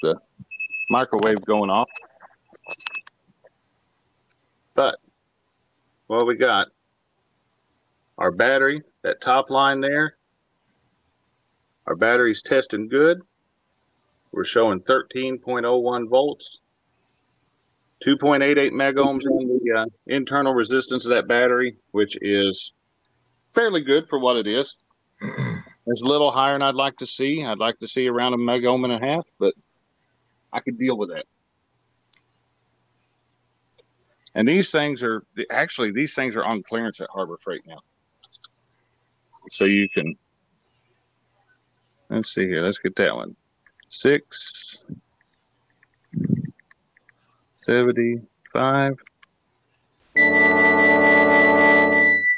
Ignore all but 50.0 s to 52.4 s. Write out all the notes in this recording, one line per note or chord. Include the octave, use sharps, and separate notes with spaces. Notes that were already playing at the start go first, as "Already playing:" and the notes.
F#2 A3 D4 B6